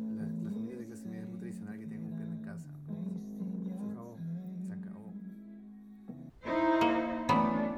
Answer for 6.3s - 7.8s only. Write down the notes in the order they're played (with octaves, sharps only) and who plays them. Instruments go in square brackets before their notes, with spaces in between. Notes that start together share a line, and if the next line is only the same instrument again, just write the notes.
[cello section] D#4 E4 C5
[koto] A#3
[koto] E3 F#3 B3 [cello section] A3 C#4 D4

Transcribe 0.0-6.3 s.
la, la familia de clase media es muy tradicional que tenga un piano en casa. ¿no? Se acabó. Se acabó.